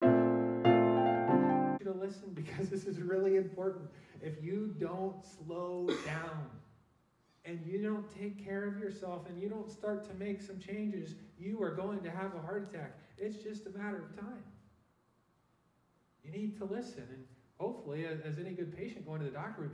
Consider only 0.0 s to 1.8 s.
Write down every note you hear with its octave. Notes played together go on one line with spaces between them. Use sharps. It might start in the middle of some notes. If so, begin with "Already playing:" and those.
A#2 A3 C4 F4 E5
A#2 A3 C4 F4 F5
G5
F5
G5
D3 G3 C4 F4 A5
A5
G5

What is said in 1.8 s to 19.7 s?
you to listen because this is really important. If you don't slow down, and you don't take care of yourself and you don't start to make some changes, you are going to have a heart attack. It's just a matter of time. You need to listen. And hopefully, as any good patient going to the doctor would